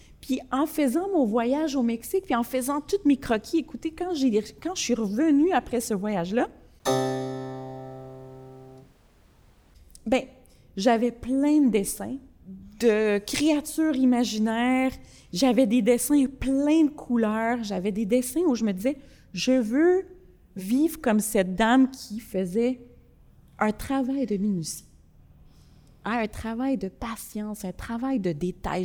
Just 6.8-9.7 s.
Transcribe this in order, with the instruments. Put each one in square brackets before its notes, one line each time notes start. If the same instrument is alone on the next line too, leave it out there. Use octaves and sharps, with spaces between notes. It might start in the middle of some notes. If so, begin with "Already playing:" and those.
[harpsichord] C3 D4 A5 D#6